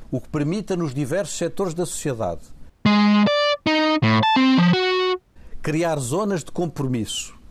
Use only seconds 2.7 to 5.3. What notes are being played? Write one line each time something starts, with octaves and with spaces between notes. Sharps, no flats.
G#3
D5
D#4
A2
A5
C4
F3
F#4